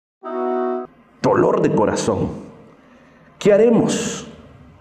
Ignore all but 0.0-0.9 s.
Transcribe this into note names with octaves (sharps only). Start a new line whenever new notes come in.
B3 D#4 E4 F#4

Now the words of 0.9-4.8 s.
dolor de corazón. ¿Qué haremos?